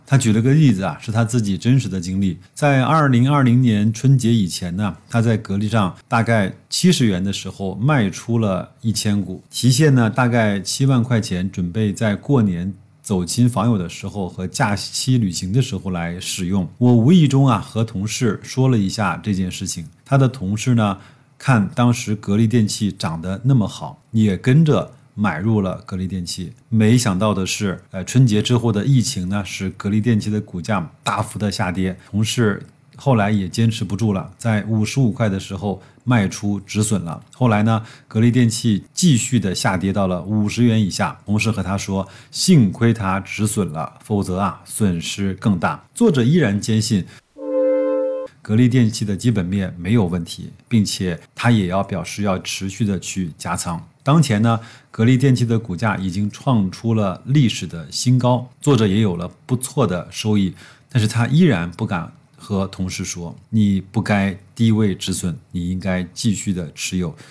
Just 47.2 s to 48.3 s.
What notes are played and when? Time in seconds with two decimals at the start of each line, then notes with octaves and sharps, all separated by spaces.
47.38 D4 A4 C5